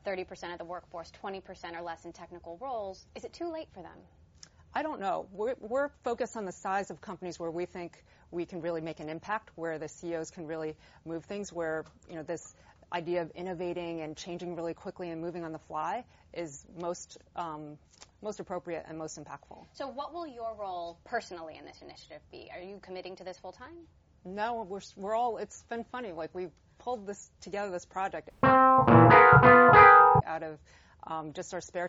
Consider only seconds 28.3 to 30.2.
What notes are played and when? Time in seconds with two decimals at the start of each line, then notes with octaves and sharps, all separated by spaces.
28.43 C4
28.87 A#2 E3
29.10 F4 G#4 A#4 B4 F5 F#5
29.43 B3 F4
29.73 G#4 A#4 B4 G5